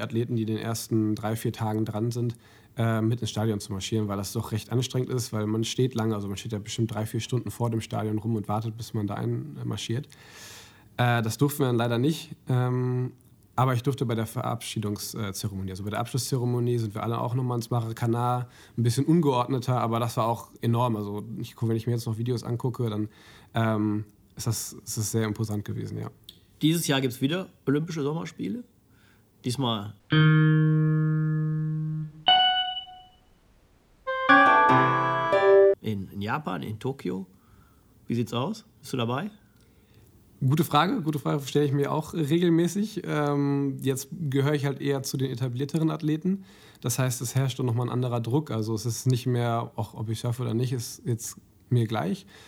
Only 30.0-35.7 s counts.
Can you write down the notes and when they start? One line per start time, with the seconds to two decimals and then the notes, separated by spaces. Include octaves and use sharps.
30.12 D#3
32.28 F#5
34.07 C5
34.29 C#4 G5 D6 F#6 G#6
34.46 B3 D4 E4 A4
34.69 C3 E3 A3 C4 E4
35.32 G4 D5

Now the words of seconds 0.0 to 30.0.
Athleten, die den ersten drei, vier Tagen dran sind, äh, mit ins Stadion zu marschieren, weil das doch recht anstrengend ist, weil man steht lange, also man steht ja bestimmt drei, vier Stunden vor dem Stadion rum und wartet, bis man da einmarschiert. Äh, das durften wir dann leider nicht. Ähm, aber ich durfte bei der Verabschiedungszeremonie, also bei der Abschlusszeremonie sind wir alle auch nochmal ins Maracanã, ein bisschen ungeordneter, aber das war auch enorm. Also ich, wenn ich mir jetzt noch Videos angucke, dann ähm, ist das, ist das sehr imposant gewesen, ja. Dieses Jahr gibt es wieder Olympische Sommerspiele. Diesmal